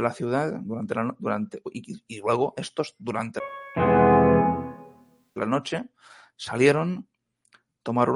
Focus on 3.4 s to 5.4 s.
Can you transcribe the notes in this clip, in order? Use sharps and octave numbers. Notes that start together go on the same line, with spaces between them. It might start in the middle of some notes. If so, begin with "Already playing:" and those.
Already playing: C#5
F2 C3 E3 G#3 B3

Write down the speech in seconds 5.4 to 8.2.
la noche salieron tomaron